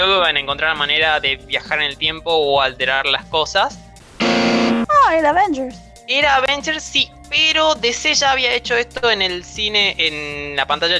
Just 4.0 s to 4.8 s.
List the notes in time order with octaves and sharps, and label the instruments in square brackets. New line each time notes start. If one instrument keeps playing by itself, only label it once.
[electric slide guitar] A3 C4 F4 [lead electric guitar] A#3 C#5